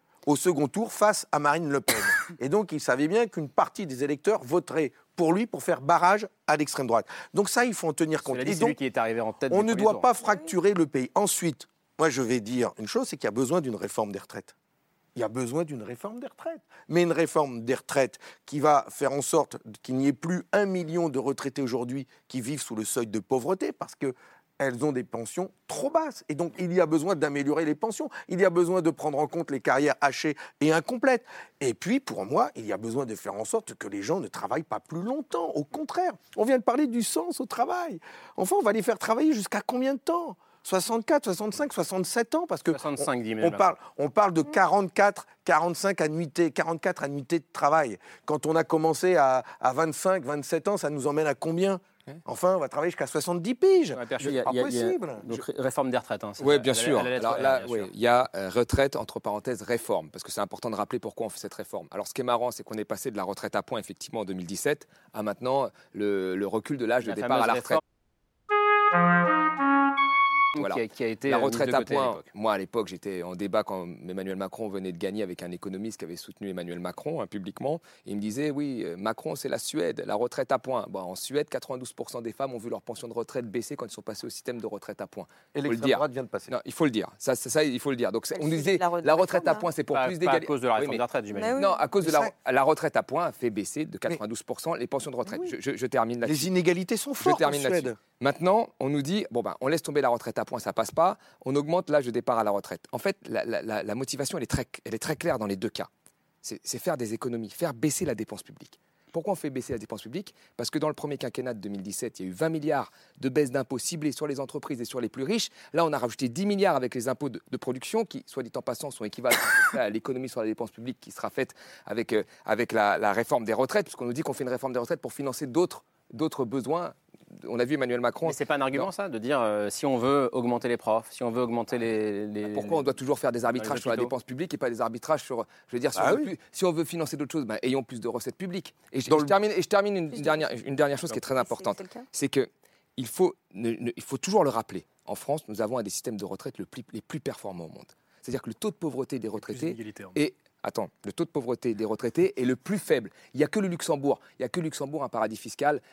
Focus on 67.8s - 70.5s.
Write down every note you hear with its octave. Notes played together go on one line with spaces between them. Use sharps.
G#4
F3
D#4
C#4
C#6